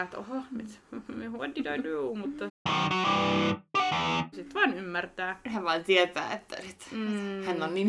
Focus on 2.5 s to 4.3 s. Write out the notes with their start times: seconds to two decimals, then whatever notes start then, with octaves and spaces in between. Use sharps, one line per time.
2.66 F#2 D#3
2.91 F#3
3.05 G2 E3
3.75 G4 F#5
3.92 E2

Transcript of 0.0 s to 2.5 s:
että oho, nyt, what did I do? Mutta